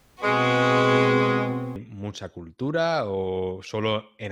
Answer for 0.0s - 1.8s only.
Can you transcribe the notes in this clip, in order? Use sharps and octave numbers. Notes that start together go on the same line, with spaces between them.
B2 G#3 C4 F#4 B4